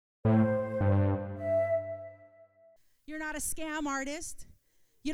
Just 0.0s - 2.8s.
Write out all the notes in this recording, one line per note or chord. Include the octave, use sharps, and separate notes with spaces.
A2 C5
G2
E5